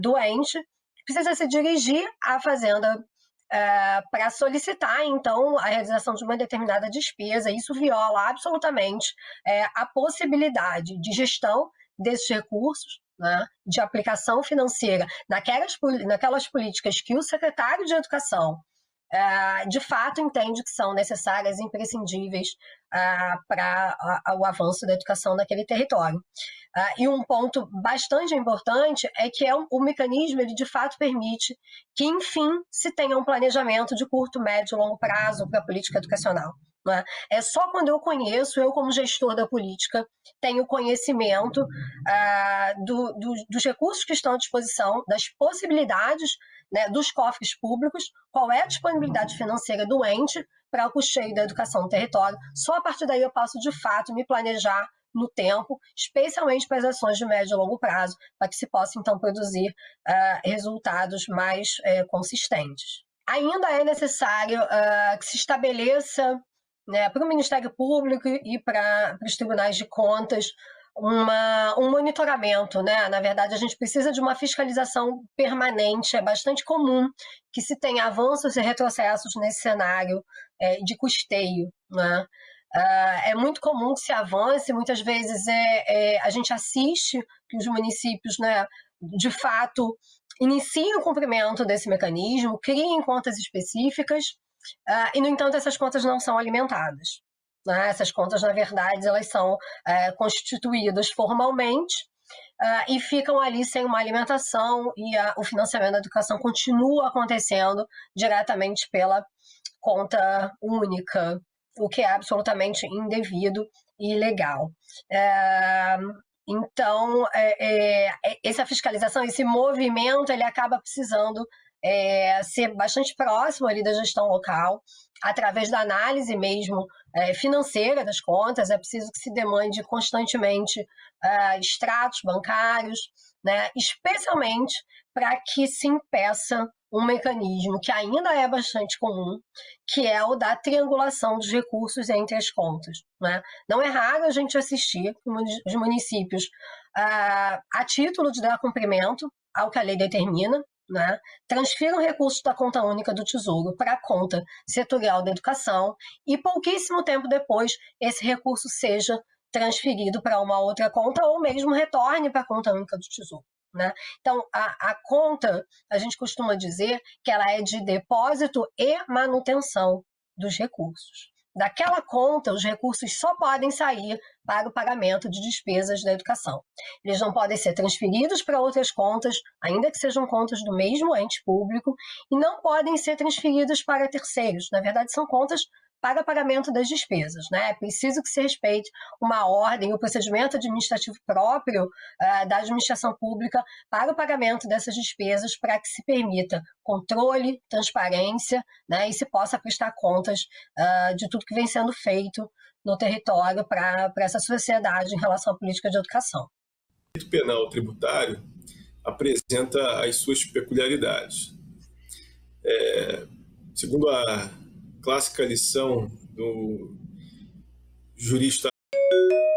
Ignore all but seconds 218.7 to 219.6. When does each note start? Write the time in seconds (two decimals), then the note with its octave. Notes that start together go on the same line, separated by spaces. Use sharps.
218.93 C#5
219.11 F#4
219.30 D#5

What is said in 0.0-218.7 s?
do ente, precisa se dirigir à Fazenda é, para solicitar, então, a realização de uma determinada despesa. Isso viola absolutamente é, a possibilidade de gestão desses recursos, né, de aplicação financeira naquelas, naquelas políticas que o secretário de Educação de fato entende que são necessárias e imprescindíveis uh, para o avanço da educação naquele território. Uh, e um ponto bastante importante é que é um, o mecanismo ele de fato permite que, enfim, se tenha um planejamento de curto, médio e longo prazo para a política educacional. Né? É só quando eu conheço, eu como gestor da política, tenho conhecimento uh, do, do, dos recursos que estão à disposição, das possibilidades né, dos cofres públicos, qual é a disponibilidade financeira do ente para o custeio da educação no território. Só a partir daí eu posso, de fato, me planejar no tempo, especialmente para as ações de médio e longo prazo, para que se possa, então, produzir uh, resultados mais uh, consistentes. Ainda é necessário uh, que se estabeleça né, para o Ministério Público e para os tribunais de contas uma, um monitoramento, né? Na verdade, a gente precisa de uma fiscalização permanente. É bastante comum que se tenha avanços e retrocessos nesse cenário é, de custeio, né? Uh, é muito comum que se avance, muitas vezes é, é, a gente assiste que os municípios, né, de fato, iniciem o cumprimento desse mecanismo, criem contas específicas, uh, e, no entanto, essas contas não são alimentadas. Né? Essas contas, na verdade, elas são uh, constituídas formalmente uh, e ficam ali sem uma alimentação e o financiamento da educação continua acontecendo diretamente pela conta única, o que é absolutamente indevido e ilegal. É, então, é, é, essa fiscalização, esse movimento, ele acaba precisando é, ser bastante próximo ali da gestão local, através da análise mesmo é, financeira das contas, é preciso que se demande constantemente uh, extratos bancários, né, especialmente para que se impeça um mecanismo que ainda é bastante comum, que é o da triangulação dos recursos entre as contas. Né? Não é raro a gente assistir os municípios, uh, a título de dar cumprimento ao que a lei determina, né, transfiram recursos da conta única do Tesouro para a conta setorial da educação e pouquíssimo tempo depois esse recurso seja transferido para uma outra conta ou mesmo retorne para a conta única do Tesouro. Né? Então, a, a conta, a gente costuma dizer que ela é de depósito e manutenção dos recursos. Daquela conta, os recursos só podem sair para o pagamento de despesas da educação. Eles não podem ser transferidos para outras contas, ainda que sejam contas do mesmo ente público, e não podem ser transferidos para terceiros. Na verdade, são contas para pagamento das despesas. Né? É preciso que se respeite uma ordem, o um procedimento administrativo próprio uh, da administração pública para o pagamento dessas despesas, para que se permita controle, transparência né? e se possa prestar contas uh, de tudo que vem sendo feito no território para essa sociedade em relação à política de educação. O direito penal tributário apresenta as suas peculiaridades. É, segundo a clássica lição do jurista